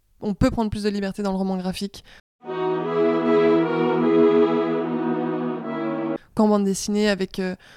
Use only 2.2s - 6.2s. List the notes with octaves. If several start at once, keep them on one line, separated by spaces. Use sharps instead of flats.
E3 B3 D#4 F#4
E4 G#4
E4 G#4
F#4 A#4
E4 G#4
D#4 F#4
D#3 A#3 C#4 E4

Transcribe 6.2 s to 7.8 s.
qu'en bande dessinée avec euh,